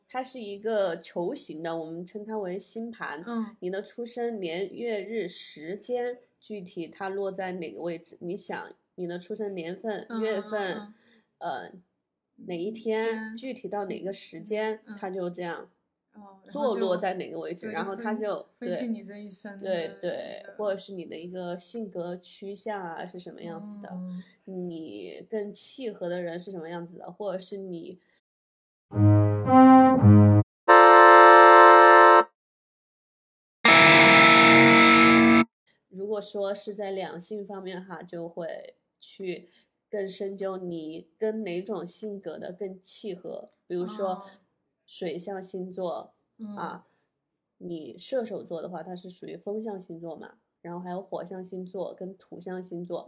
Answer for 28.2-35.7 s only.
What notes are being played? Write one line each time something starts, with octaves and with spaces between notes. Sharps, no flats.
G#2
C4
G#2
F4 A4 C5 D5 A#5
A#3 E4